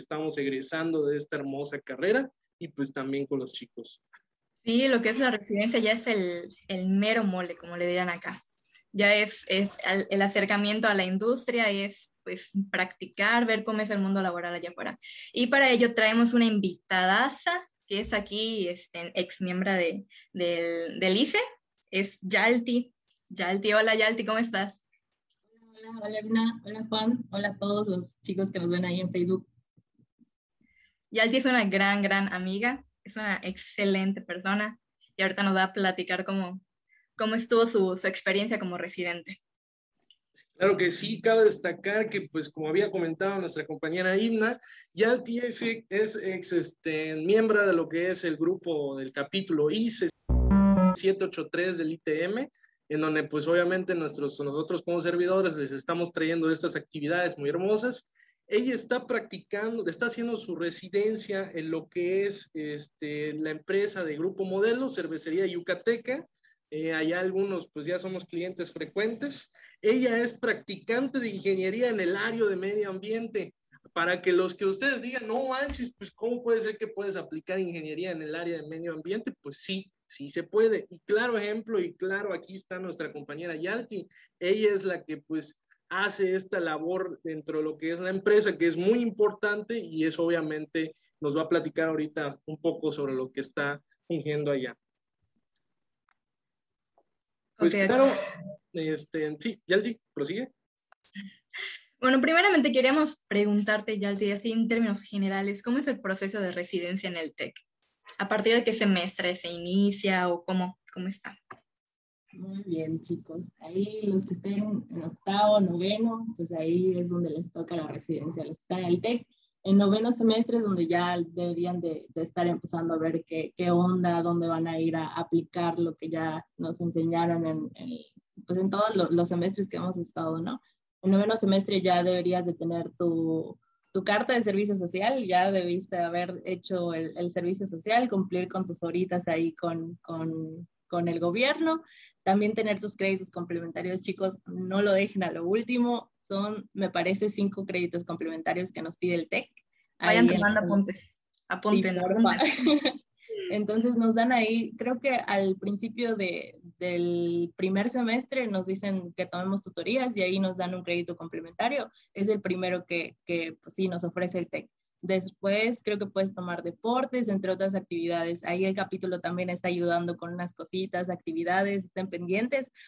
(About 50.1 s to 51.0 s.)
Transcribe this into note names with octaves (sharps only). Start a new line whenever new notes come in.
B1
G3
F#3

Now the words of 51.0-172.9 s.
783 del ITM, en donde pues obviamente nuestros, nosotros como servidores les estamos trayendo estas actividades muy hermosas. Ella está practicando, está haciendo su residencia en lo que es este, la empresa de Grupo Modelo, Cervecería Yucateca. Eh, allá algunos pues ya somos clientes frecuentes. Ella es practicante de ingeniería en el área de medio ambiente. Para que los que ustedes digan, no manches, pues ¿cómo puede ser que puedes aplicar ingeniería en el área de medio ambiente? Pues sí, sí se puede. Y claro ejemplo, y claro, aquí está nuestra compañera Yalti. Ella es la que pues hace esta labor dentro de lo que es la empresa, que es muy importante y eso obviamente nos va a platicar ahorita un poco sobre lo que está fingiendo allá. Pues claro, este, sí, Yalti, prosigue. Bueno, primeramente queríamos preguntarte, Yalti, así en términos generales, ¿cómo es el proceso de residencia en el TEC? ¿A partir de qué semestre se inicia o cómo, cómo está? Muy bien, chicos. Ahí los que estén en octavo, noveno, pues ahí es donde les toca la residencia. Los que están en el TEC, en noveno semestre es donde ya deberían de, estar empezando a ver qué, qué, onda, dónde van a ir a aplicar lo que ya nos enseñaron en, en pues en todos los, los semestres que hemos estado, ¿no? En noveno semestre ya deberías de tener tu, tu carta de servicio social, ya debiste haber hecho el, el servicio social, cumplir con tus horitas ahí con, con, con, el gobierno, también tener tus créditos complementarios, chicos, no lo dejen a lo último, son, me parece, cinco créditos complementarios que nos pide el TEC. Vayan tomando apuntes, apunten. Entonces nos dan ahí, creo que al principio de, del primer semestre nos dicen que tomemos tutorías y ahí nos dan un crédito complementario. Es el primero que, que pues, sí nos ofrece el TEC. Después creo que puedes tomar deportes, entre otras actividades. Ahí el capítulo también está ayudando con unas cositas, actividades, estén pendientes,